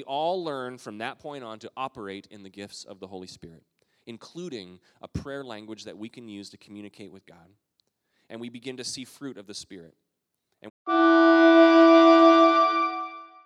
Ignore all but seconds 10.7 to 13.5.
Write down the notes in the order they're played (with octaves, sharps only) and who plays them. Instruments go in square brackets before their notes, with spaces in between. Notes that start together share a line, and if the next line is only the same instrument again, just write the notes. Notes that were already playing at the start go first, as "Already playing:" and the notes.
[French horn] E4 [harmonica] F#5 D6